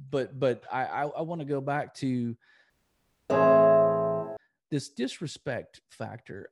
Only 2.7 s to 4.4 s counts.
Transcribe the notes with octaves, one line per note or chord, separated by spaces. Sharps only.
A2 E3 C4 G#4 C#5 E5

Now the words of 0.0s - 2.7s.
but but i i, I want to go back to